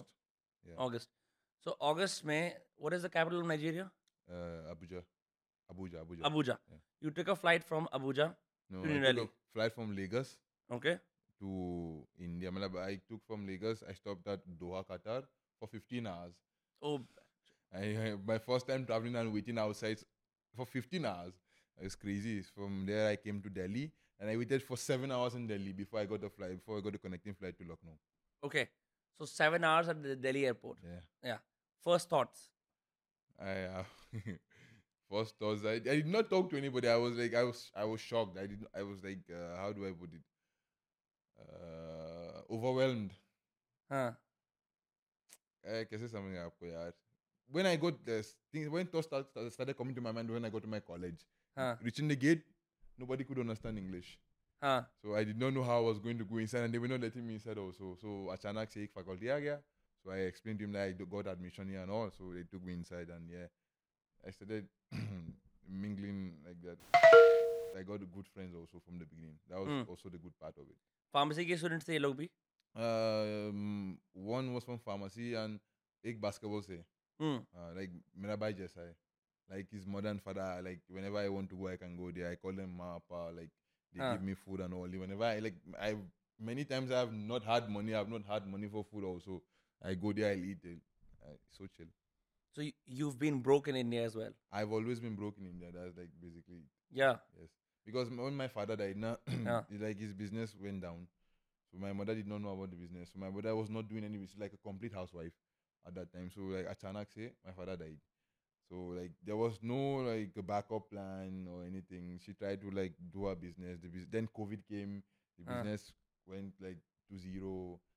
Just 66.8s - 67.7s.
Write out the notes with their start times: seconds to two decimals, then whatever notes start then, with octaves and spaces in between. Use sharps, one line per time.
66.94 F5
67.03 E5
67.13 A#4